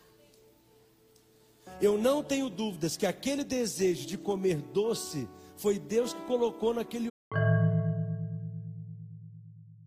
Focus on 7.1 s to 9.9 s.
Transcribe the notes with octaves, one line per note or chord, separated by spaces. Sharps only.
A2 D#3 E3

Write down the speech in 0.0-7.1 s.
Eu não tenho dúvidas que aquele desejo de comer doce foi Deus que colocou naquele